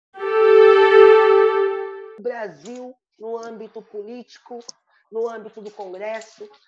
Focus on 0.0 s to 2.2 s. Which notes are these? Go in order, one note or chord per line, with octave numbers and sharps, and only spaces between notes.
G4 A4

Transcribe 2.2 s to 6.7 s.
Brasil no âmbito político, no âmbito do Congresso,